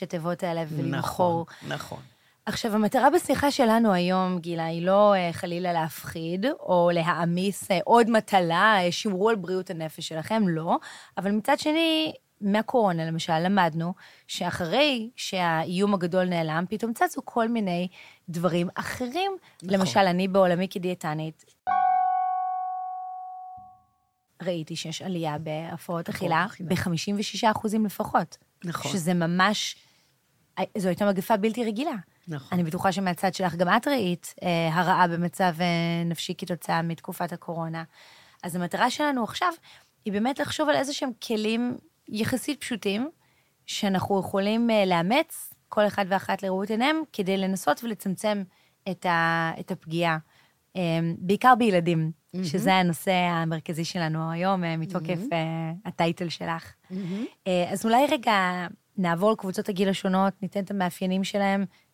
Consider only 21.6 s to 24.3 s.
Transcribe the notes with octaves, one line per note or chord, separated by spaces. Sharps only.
F#5 G5 C#6